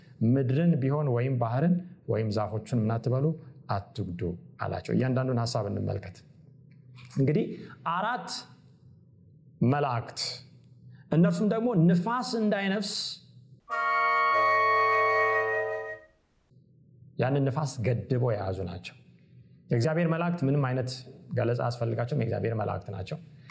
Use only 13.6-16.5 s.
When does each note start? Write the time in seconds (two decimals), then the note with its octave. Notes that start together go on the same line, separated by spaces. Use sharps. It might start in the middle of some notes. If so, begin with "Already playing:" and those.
13.70 A#3 D#5 C#6 F6
14.33 A2 D#5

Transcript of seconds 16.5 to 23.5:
ያንን ንፋስ ገድበው የያዙ ናቸው። የእግዚአብሔር መላእክት ምንም አይነት ገለጻ አስፈልጋቸውም የእግዚአብሔር መላእክት ናቸው።